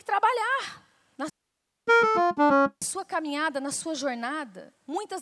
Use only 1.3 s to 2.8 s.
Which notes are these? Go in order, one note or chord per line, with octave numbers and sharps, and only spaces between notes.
A#4
A4
F4
D4
C#4